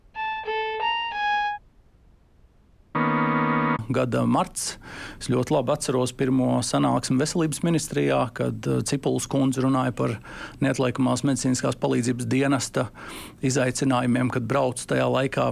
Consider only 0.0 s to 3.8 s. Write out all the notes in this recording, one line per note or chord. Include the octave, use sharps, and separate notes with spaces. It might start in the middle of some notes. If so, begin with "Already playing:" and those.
A5
A4
A#5
G#5
D#3 A#3 B3 C#4